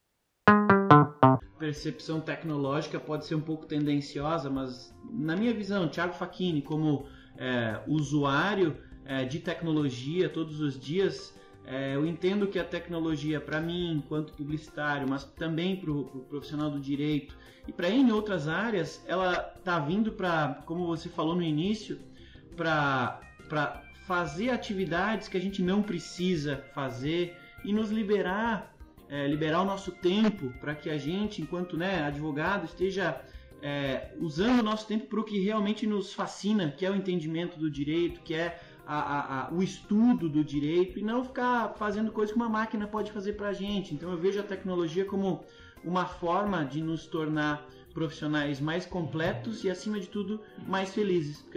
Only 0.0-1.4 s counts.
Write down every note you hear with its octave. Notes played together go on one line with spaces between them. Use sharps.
G#3
G3
D3
C3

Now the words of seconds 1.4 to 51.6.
percepção tecnológica pode ser um pouco tendenciosa, mas na minha visão, Thiago Facchini, como é, usuário é, de tecnologia todos os dias, é, eu entendo que a tecnologia, para mim, enquanto publicitário, mas também para o pro profissional do direito e para em outras áreas, ela está vindo para, como você falou no início, para fazer atividades que a gente não precisa fazer e nos liberar, é, liberar o nosso tempo para que a gente, enquanto né, advogado, esteja é, usando o nosso tempo para o que realmente nos fascina, que é o entendimento do direito, que é a, a, a, o estudo do direito e não ficar fazendo coisas que uma máquina pode fazer para a gente. Então eu vejo a tecnologia como uma forma de nos tornar profissionais mais completos e, acima de tudo, mais felizes, porque